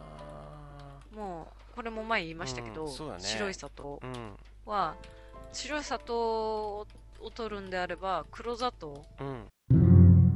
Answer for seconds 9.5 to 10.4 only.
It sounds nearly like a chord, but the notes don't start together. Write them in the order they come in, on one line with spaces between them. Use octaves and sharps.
C3 E3 F#2 F3